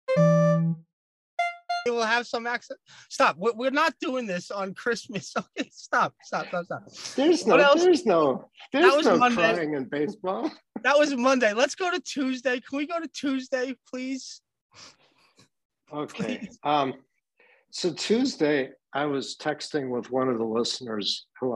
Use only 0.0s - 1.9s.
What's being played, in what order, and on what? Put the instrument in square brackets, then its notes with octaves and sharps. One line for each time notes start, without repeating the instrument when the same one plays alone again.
[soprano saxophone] C5
[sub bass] E3 [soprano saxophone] D5
[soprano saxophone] F5
F5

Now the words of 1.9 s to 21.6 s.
able to have some accent. Stop. We're, not doing this on Christmas. Okay, stop, stop, stop, stop. there's what no, else? there's no, That there's was no Monday. crying in baseball. That was Monday. Let's go to Tuesday. Can we go to Tuesday, please? Okay. Um, so Tuesday, I was texting with one of the listeners who